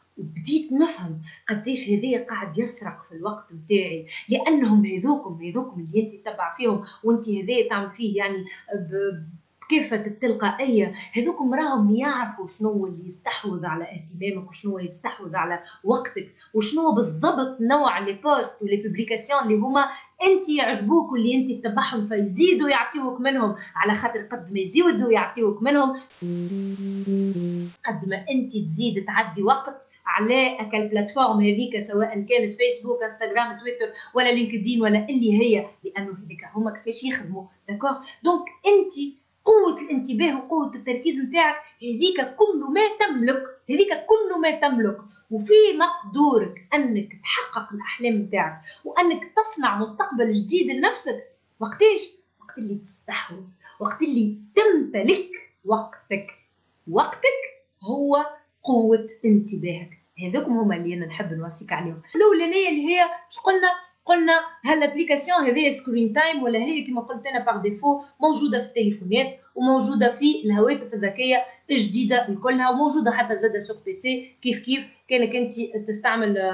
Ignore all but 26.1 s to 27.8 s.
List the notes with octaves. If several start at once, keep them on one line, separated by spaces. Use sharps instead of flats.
F3
G3
G3
G3
F3